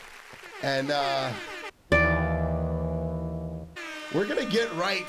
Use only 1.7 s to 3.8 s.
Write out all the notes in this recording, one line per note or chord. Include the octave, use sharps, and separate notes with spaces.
D#2 E3 D5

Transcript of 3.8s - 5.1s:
we're gonna get right